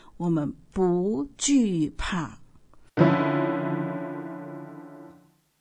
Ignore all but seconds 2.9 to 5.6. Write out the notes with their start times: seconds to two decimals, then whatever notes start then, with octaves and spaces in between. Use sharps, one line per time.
2.97 D3 D#3 F3 C#4 E4